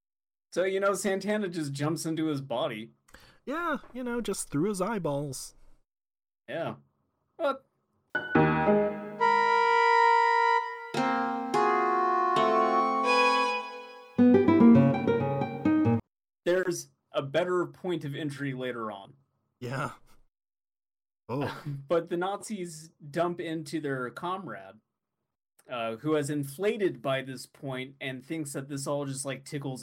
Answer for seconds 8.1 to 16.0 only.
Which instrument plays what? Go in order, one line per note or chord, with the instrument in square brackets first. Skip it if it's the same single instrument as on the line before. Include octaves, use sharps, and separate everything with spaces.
[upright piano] F#6
D#2
G#3
[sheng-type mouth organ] A#4 B5
[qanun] A#3 C4
[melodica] F4 F#4 [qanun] G#4
[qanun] A3 [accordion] C4 C#6
[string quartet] B4 G#5
[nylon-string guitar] B3
G4
E4
A#3
C#3
G5
A#4
C#3
G5
D#4
A#2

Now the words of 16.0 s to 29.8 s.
there's a better point of entry later on. Yeah. Oh. but the Nazis dump into their comrade, uh, who has inflated by this point and thinks that this all just like tickles